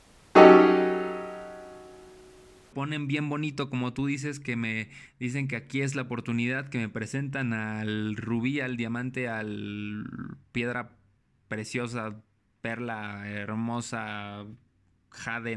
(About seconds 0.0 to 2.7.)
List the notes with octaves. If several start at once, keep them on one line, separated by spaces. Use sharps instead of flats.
F#3 C#4 D#4 G4 A4 D#5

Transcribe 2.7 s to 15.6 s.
ponen bien bonito, como tú dices, que me dicen que aquí es la oportunidad, que me presentan al rubí, al diamante, al piedra preciosa, perla hermosa, Jade,